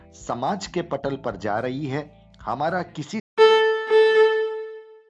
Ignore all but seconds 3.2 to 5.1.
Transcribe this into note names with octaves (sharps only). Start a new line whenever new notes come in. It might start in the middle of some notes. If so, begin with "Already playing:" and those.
A4
A4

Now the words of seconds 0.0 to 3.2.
समाज के पटल पर जा रही है। हमारा किसी